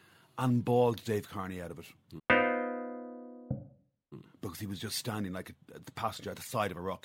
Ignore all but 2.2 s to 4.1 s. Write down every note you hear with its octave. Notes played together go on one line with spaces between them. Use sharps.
B3 D#4 F4 C5 D5 F5